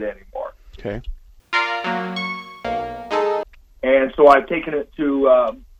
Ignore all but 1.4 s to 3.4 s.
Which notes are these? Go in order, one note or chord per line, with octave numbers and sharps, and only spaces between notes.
F4 A#4 D5 F5
F#3 A#3
C#6
B1 A#3
G#3 D#4 G#4 A4